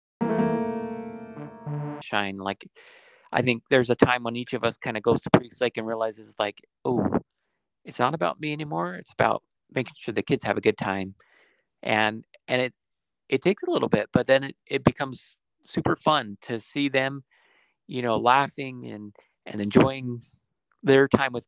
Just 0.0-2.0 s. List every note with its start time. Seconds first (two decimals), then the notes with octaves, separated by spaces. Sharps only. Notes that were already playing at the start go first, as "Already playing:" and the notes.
0.21 E3 A#3
0.29 A3
0.38 A#3
1.36 D3
1.66 D3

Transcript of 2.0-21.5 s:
shine like i think there's a time when each of us kind of goes to priest lake and realizes like oh it's not about me anymore it's about making sure the kids have a good time and and it it takes a little bit, but then it, it becomes super fun to see them, you know, laughing and and enjoying their time with